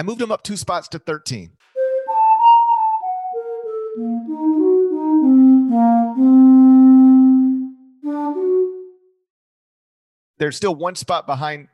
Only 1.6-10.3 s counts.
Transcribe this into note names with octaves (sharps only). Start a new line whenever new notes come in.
C5
A5
A#5
A5
F#5
A#4
A4
A#3
D#4
D#4
F#4
D#4
C4
A#3
C4
D4
F#4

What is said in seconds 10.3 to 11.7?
They're still one spot behind